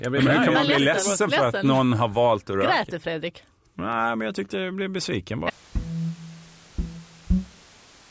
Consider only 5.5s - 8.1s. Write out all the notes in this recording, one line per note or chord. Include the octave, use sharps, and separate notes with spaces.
E3
E3
F#3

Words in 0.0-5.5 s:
Jag blir Men hur kan man bli ledsen. ledsen för att någon har valt att röka? Grät du Fredrik? Nej, men jag tyckte jag blev besviken bara.